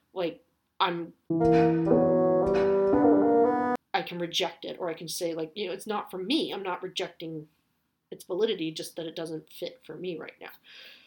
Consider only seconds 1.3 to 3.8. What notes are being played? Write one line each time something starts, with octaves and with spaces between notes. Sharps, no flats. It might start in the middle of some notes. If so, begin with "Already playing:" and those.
Already playing: E3
A#3
G3
F#3 B3
G3
B3 D4
A#3
G3
A#3
B3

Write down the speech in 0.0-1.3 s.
Like I'm,